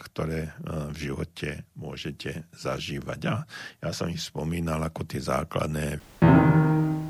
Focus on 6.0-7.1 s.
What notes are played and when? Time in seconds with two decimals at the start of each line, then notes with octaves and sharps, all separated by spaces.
6.22 E2
6.28 C3
6.34 D#3